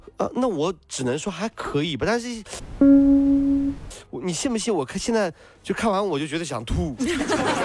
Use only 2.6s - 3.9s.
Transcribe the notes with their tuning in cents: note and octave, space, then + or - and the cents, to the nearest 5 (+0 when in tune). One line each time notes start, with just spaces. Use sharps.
C#4 +5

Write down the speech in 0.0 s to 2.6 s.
呃，那我只能说还可以吧，但是